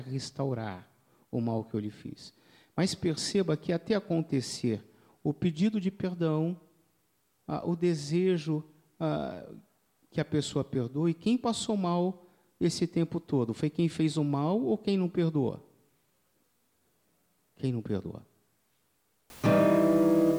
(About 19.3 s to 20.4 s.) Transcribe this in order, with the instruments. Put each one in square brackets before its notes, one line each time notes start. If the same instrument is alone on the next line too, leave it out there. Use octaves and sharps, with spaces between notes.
[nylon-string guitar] D#3 E3 G3 D#4